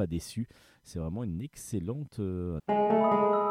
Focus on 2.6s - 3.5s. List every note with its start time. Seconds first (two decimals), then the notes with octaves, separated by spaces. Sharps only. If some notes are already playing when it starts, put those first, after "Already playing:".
2.69 G#3 G#5
2.90 A3
3.01 B5 D#6
3.11 G#3
3.33 E6